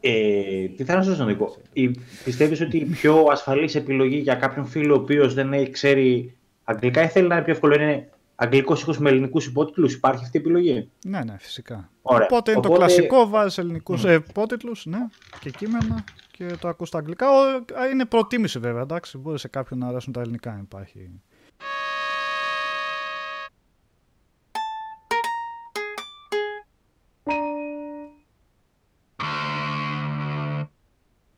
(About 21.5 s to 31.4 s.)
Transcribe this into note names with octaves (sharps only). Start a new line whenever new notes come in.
C#5 D#5
A5
A#4
A#5
G#4
D6
G#4
D4 A#5 D#7
D2 G2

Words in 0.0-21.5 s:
Ε, τι θέλω να σας Νίκο. Η- Πιστεύεις ότι η πιο ασφαλής επιλογή για κάποιον φίλο ο οποίος δεν έχει, ξέρει αγγλικά ή θέλει να είναι πιο εύκολο είναι αγγλικός ήχος με ελληνικούς υπότιτλους; Υπάρχει αυτή η επιλογή; Ναι, ναι, φυσικά. Ωραία. Οπότε είναι το Οπότε- κλασικό, βάζεις ελληνικούς ε, υπότιτλους, ναι, και κείμενα και το ακούς στα αγγλικά. Ο, α, είναι προτίμηση βέβαια, εντάξει, μπορεί σε κάποιον να αρέσουν τα ελληνικά, αν υπάρχει